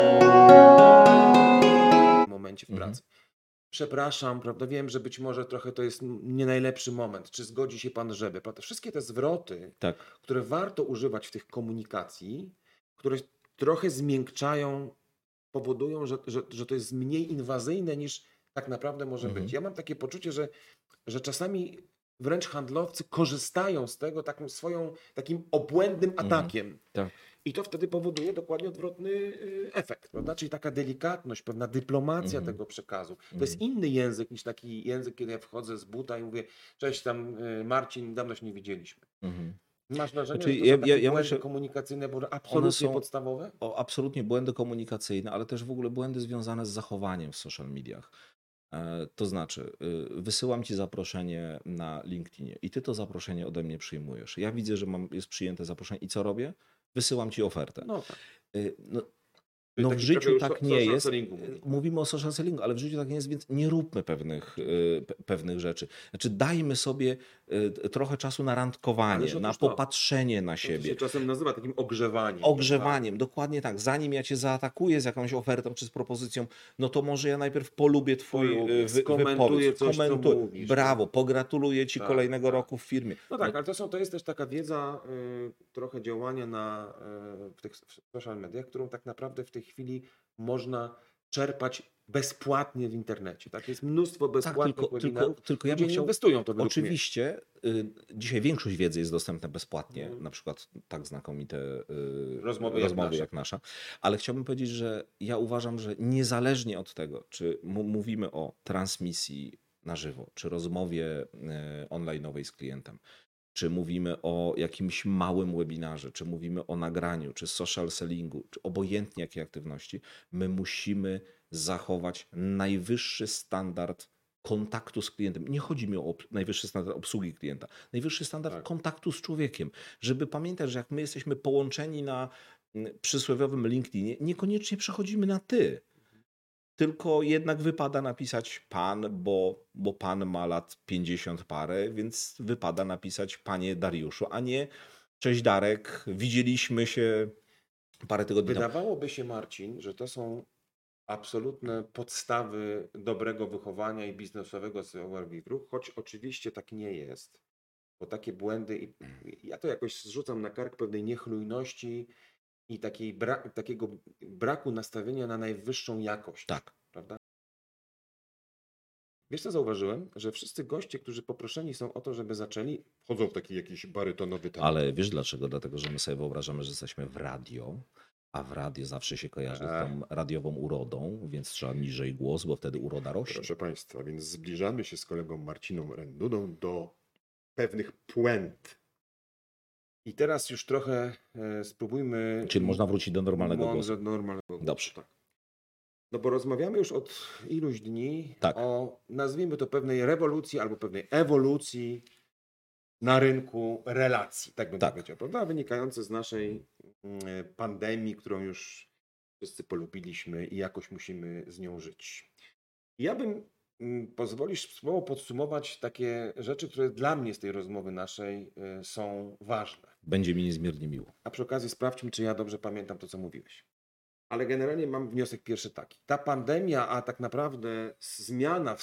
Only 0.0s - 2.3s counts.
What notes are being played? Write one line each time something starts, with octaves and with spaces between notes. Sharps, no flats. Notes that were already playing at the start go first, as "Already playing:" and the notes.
Already playing: B2 A#3 C#4
F#4
C#4
G#3
B3
C5
G#4
E4